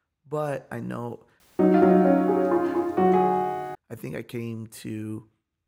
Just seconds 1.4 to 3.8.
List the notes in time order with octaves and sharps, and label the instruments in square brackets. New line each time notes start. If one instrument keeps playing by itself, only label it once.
[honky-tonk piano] F#3 [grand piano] D#4
[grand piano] F4
[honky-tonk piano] F#3
[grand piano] D#4
[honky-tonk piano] C#4
G#4
F4
F4
[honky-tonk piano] F#3 [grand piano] F#4
[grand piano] G#4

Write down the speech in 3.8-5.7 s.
I think I came to